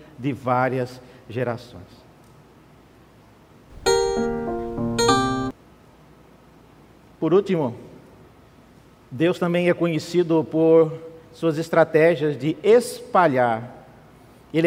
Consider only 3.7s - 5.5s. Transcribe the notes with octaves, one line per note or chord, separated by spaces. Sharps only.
G4 A#4
A#3
F4
A#2
A#4
C3 G4